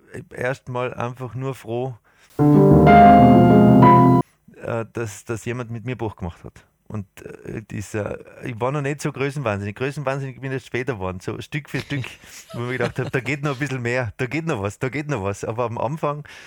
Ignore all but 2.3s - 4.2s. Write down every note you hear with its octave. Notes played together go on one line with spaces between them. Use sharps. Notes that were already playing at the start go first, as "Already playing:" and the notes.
D3
G3
D#2
G#3 F5
C4
B2
F3
G#3
C3
F3 B5
C4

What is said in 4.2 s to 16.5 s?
äh, dass, dass jemand mit mir Buch gemacht hat. Und äh, dieser, ich war noch nicht so größenwahnsinnig. Größenwahnsinnig bin ich erst später geworden, so Stück für Stück, wo ich gedacht habe, da geht noch ein bisschen mehr, da geht noch was, da geht noch was. Aber am Anfang